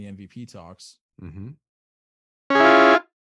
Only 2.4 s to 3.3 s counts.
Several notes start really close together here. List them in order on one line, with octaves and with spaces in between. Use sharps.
C#4 G#4 E4 F4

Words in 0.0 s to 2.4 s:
MVP talks. Mm-hmm.